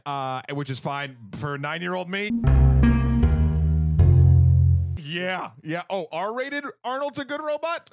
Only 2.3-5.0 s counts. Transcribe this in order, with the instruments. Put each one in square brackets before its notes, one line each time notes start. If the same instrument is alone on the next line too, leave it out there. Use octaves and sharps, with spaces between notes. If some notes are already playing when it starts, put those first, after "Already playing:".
Already playing: [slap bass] A#3
C2 C3
A#3
D#2
F2 C3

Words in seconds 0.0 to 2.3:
Uh, which is fine for nine year old me.